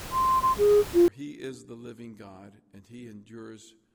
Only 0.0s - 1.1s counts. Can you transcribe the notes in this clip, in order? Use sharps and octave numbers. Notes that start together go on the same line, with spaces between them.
C6
C6
G#4
F4